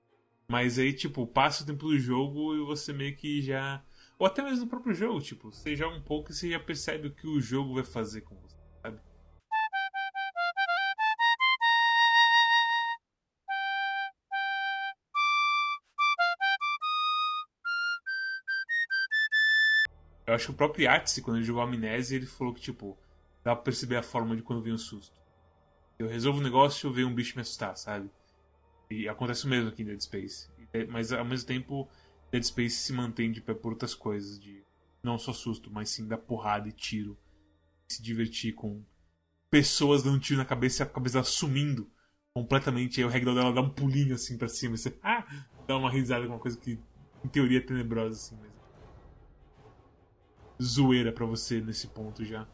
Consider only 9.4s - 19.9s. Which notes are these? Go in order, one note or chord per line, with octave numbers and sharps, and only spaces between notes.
A5
G5
G5
G5
F5
G5
F5
G5
A5
A#5
C6
A#5
G5
G5
D6
D6
F5
G5
D6
D#6
F6
G6
G6
A#6
G6
A6
A6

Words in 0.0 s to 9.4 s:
Mas aí, tipo, passa o tempo do jogo e você meio que já. Ou até mesmo no próprio jogo, tipo, você joga um pouco e você já percebe o que o jogo vai fazer com você, sabe?